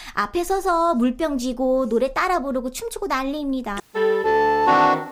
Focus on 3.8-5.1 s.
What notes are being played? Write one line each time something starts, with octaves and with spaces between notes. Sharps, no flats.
G3 A4
D2 A4 A5
D#3 E3 C4 D4 F#4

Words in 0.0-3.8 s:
앞에 서서 물병 쥐고 노래 따라 부르고 춤추고 난리입니다.